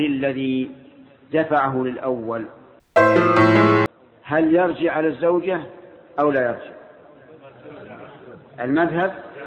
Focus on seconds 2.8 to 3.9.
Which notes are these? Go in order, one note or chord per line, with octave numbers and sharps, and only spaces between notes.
A2 C5 E5
F3
A2
G#3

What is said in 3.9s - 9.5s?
هل يرجع على الزوجة أو لا يرجع. المذهب